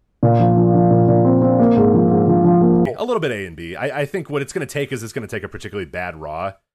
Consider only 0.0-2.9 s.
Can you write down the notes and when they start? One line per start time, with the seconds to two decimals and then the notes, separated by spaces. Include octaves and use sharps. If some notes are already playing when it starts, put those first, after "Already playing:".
0.23 A#2
0.40 F3
0.57 F3
0.75 F3
0.91 A#2
1.08 A#2
1.24 C4
1.42 C4
1.59 A#3
1.76 G#2
1.94 F3
2.11 G#2
2.28 F3
2.44 F3
2.61 A#3